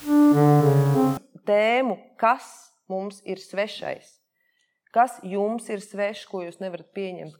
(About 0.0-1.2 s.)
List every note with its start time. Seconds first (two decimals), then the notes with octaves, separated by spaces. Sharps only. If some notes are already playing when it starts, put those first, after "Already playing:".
0.03 D4
0.33 D3
0.62 C#3
0.96 C4